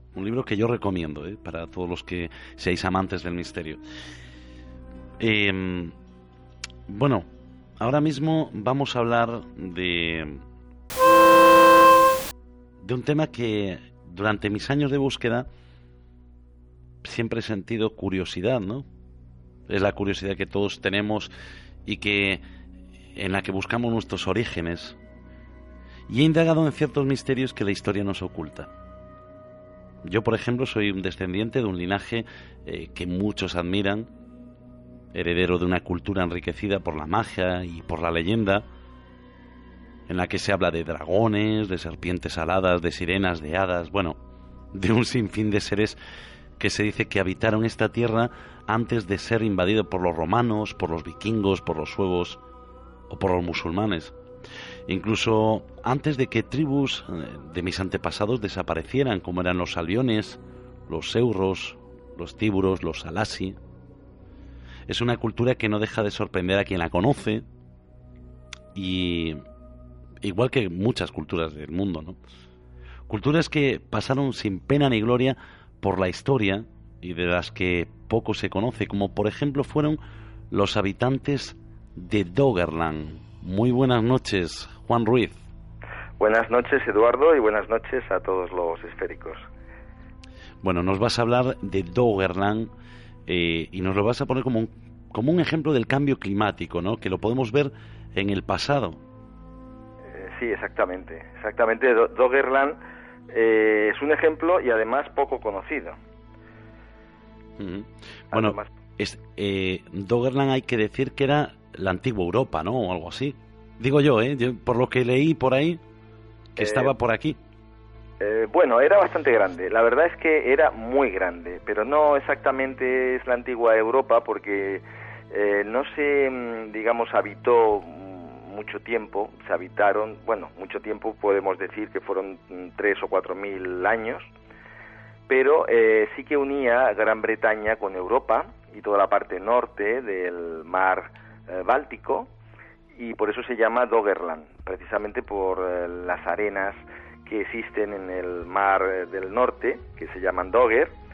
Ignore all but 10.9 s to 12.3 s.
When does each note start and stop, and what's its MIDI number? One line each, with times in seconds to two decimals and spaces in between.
10.99 12.18 52
10.99 12.18 72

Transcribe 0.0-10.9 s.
Un libro que yo recomiendo, ¿eh? Para todos los que seáis amantes del misterio. Em, bueno, ahora mismo vamos a hablar de,